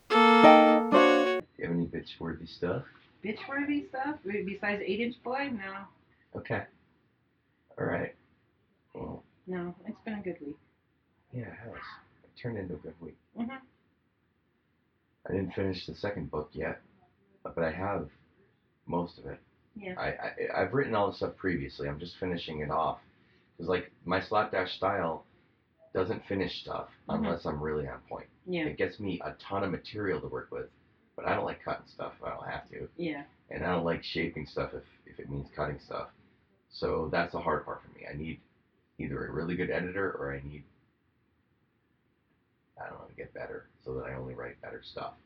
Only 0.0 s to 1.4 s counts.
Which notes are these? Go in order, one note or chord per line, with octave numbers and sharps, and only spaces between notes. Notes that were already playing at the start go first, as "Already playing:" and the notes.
A#3 A4
D#4 D#5 G5
D4 F#4 C5 C#5 F5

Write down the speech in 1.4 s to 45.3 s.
Do you have any bitch worthy stuff? Bitch worthy stuff besides eight inch boy? No. Okay. All right. Well, No. It's been a good week. yeah, it has. It turned into a good week. Mhm. I didn't finish the second book yet. but I have most of it. Yeah. I, I I've written all the stuff previously. I'm just finishing it off because like my slapdash style doesn't finish stuff Mhm. unless I'm really on point. Yeah. It gets me a ton of material to work with, but I don't like cutting stuff if I don't have to, Yeah. and I don't like shaping stuff if if it means cutting stuff. So that's the hard part for me. I need either a really good editor or I need I don't know to get better so that I only write better stuff.